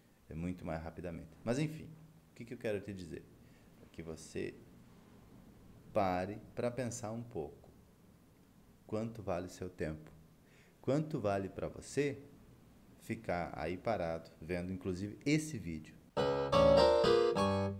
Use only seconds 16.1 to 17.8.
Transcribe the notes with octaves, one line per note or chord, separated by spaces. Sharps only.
C#2 B4
A1 D2 C#4 C#5 D5
C4 D4 F4 A#4 G5 A#5
A#3 F4 G4 G#4 B4
G2 G#5 C#6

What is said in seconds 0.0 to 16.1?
é muito mais rapidamente. Mas enfim, o que, eu quero te dizer? Que você pare para pensar um pouco. Quanto vale seu tempo? Quanto vale para você ficar aí parado, vendo inclusive esse vídeo?